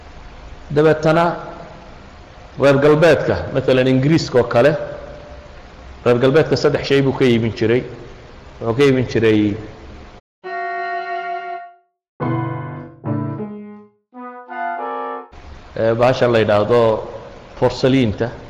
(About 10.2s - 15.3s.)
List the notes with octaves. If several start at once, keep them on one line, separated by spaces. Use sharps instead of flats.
F#4 F5
G1 B2 E4 B4 F#5 C6
F#1 A2 D4
G#3
B3
B3 F4 F5 F#5 A5
C4 F#4 A4 A#4 D5 G#5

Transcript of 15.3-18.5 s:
bahashan la yidhaahdo borsaliinta